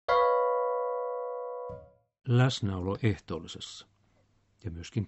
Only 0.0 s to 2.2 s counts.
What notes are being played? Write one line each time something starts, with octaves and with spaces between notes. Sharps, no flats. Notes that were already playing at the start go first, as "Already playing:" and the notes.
B4 C#5 D#5 F5 B5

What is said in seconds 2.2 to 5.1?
läsnäolo ehtoollisessa ja myöskin